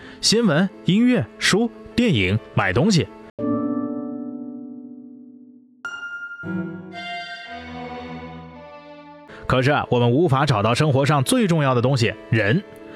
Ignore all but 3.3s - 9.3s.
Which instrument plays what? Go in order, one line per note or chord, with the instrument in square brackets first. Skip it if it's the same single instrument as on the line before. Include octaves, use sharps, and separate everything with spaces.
[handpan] A#3 B3 C#4 D4 A4 D5
[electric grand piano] F6
[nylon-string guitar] E3 F#3 E4
[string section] F5 G6 A#6
E2 B3 F#5
D4